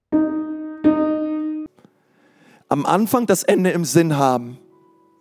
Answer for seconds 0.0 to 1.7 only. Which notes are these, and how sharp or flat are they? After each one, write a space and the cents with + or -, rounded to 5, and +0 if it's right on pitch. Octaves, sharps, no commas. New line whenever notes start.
D#4 -5
D#4 -15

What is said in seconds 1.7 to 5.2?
am Anfang das Ende im Sinn haben,